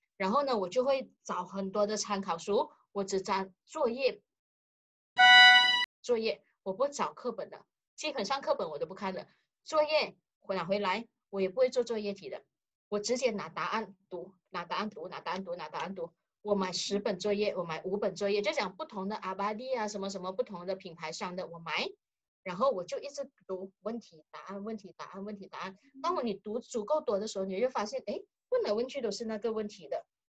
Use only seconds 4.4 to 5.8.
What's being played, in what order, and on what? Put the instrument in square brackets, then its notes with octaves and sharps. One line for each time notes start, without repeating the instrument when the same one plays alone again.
[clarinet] F#5 [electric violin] B5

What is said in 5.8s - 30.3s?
作业。我不找课本的，基本上课本我都不看的。作业拿回来，我也不会做作业题的。我直接拿答案读，拿答案读，拿答案读，拿答案读。我买十本作业，我买五本作业，就讲不同的阿巴蒂啊，什么什么不同的品牌商的，我买。然后我就一直读问题、答案、问题、答案、问题、答案。当我你读足够多的时候，你就发现，哎，问来问去都是那个问题的，